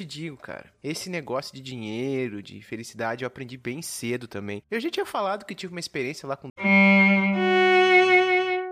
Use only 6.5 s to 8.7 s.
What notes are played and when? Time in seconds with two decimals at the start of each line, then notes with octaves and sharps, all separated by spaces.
6.62 G3
7.37 F#4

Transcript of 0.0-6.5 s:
digo, cara. Esse negócio de dinheiro, de felicidade, eu aprendi bem cedo também. Eu já tinha falado que tive uma experiência lá com